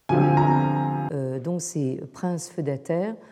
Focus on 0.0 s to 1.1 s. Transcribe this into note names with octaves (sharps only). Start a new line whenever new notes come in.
D3 F3 C4 G#5
A#5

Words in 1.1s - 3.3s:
euh, donc ces princes feudataires